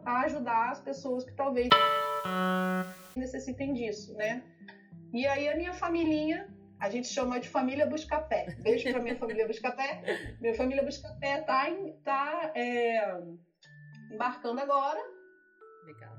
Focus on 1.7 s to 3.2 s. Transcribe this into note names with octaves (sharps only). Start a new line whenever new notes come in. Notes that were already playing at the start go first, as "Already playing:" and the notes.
A4 D5 B5
F#3